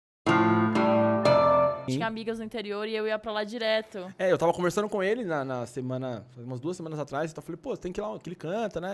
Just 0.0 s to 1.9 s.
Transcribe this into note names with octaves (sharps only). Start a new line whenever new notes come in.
A2 F3
A2 G3
F2 C3 D5